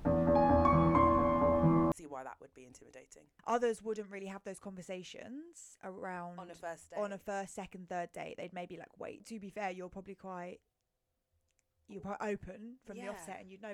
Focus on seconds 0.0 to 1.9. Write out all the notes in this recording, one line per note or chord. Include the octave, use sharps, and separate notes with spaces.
E2
E2
G#5
E2
C#6
E3
E2 C6
E2
E2
E3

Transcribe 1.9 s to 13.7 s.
see why that would be intimidating Others wouldn't really have those conversations around on a first date. on a first, second, third date. They'd maybe like, wait. To be fair, you're probably quite you're quite open from the offset, and you'd know.